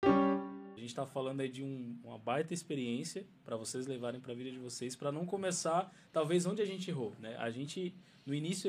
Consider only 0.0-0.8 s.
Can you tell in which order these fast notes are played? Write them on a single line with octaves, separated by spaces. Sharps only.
G4 C#4 G3